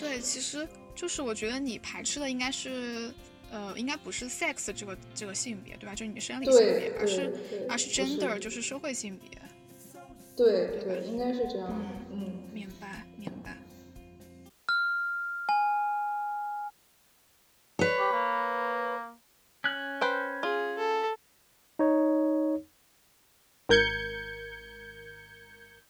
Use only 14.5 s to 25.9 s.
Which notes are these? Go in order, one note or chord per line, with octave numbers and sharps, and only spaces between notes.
F6
G#5
B4 C#5
G4
A#3
C#4 F#6
B4 C5 G5
F4 G#4
A4
D#4 C#5
G#1 A#4 G6 G#6 C#7